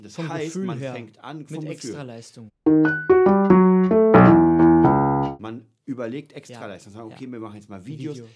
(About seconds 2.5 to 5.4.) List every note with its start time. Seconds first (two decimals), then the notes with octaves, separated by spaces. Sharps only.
2.66 D#3
2.85 F#6
3.09 F#4
3.26 G3
3.50 F#3
3.91 A3
4.14 B1
4.26 E2
4.59 E2
4.84 C#2